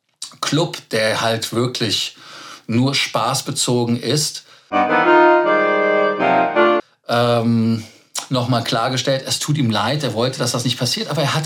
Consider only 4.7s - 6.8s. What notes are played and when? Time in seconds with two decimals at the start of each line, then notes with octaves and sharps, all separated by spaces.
4.72 G2 B3 D#4 D5 F#5
4.88 D#3 E3 A#3 B3 A4 C5
5.04 D#4 F4
5.44 D#3 G3 G#3 C5 D5
6.19 C3 F3 F#3 A#3 D#4
6.55 A3 D4 F4